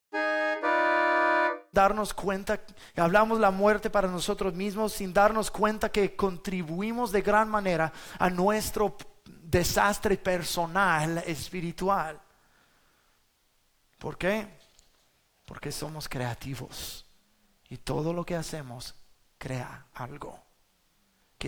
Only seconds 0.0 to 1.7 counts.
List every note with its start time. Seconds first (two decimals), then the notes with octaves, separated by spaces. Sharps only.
0.14 D#4 G#4 G#5
0.63 D#4 F4 B4 D5